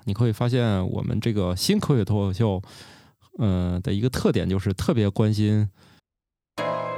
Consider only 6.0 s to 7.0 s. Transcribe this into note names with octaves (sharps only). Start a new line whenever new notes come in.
A#2 E3 G#4 C5 D#5